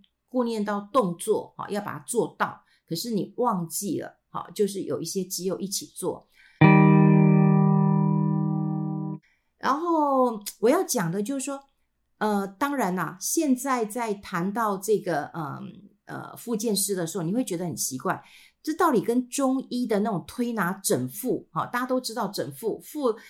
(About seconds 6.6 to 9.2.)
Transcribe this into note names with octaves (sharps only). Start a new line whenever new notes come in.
D#3 G3